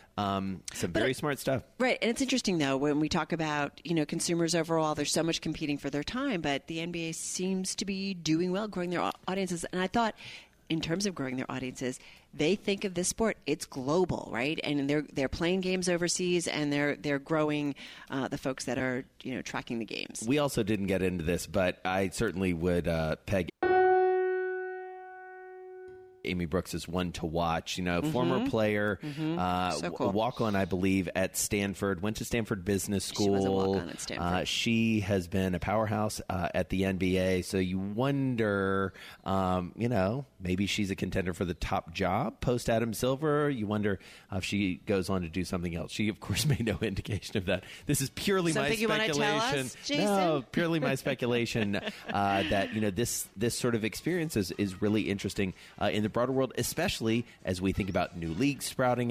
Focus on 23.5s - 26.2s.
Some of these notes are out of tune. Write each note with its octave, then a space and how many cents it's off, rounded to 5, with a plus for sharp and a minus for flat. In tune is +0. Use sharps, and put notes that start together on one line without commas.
F#4 +5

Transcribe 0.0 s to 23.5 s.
um, some very smart stuff. Right. And it's interesting, though, when we talk about, you know, consumers overall, there's so much competing for their time, but the NBA seems to be doing well, growing their audiences. And I thought, in terms of growing their audiences, they think of this sport it's global, right? And they're they're playing games overseas, and they're they're growing uh, the folks that are you know tracking the games. We also didn't get into this, but I certainly would uh, peg